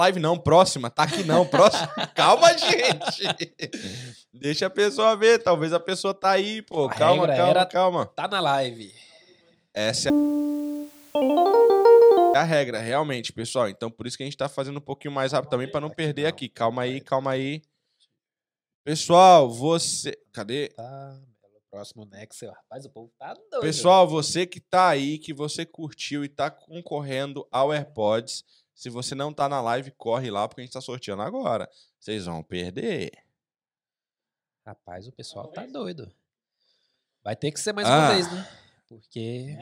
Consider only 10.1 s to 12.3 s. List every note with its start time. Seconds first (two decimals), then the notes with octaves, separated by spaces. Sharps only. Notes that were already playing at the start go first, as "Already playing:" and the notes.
Already playing: D4
11.15 D4
11.22 C4
11.30 D4
11.37 F4
11.46 G4
11.54 A#4
11.70 G4
11.85 A#4
12.02 A#4
12.11 G4
12.17 F4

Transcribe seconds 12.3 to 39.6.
é a regra, realmente, pessoal. Então por isso que a gente tá fazendo um pouquinho mais rápido também pra não perder aqui. Calma aí, calma aí. Pessoal, você, cadê? Tá. O próximo Nexo. Rapaz, o povo tá doido. Pessoal, você que tá aí, que você curtiu e tá concorrendo ao AirPods, se você não tá na live, corre lá porque a gente tá sorteando agora. Vocês vão perder. Rapaz, o pessoal tá doido. Vai ter que ser mais Ah. uma vez, né? Porque.